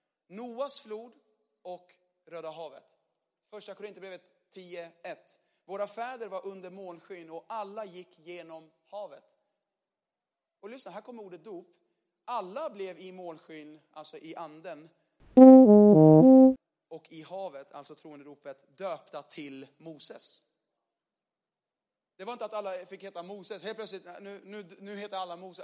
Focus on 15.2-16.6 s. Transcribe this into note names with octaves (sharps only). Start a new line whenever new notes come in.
C4
G#3
D#3
C4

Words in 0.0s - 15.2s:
Noas flod och Röda havet. Första Korinthierbrevet 10.1. Våra fäder var under molnskyn och alla gick genom havet. Och lyssna, här kommer ordet dop. Alla blev i molnskyn, alltså i anden,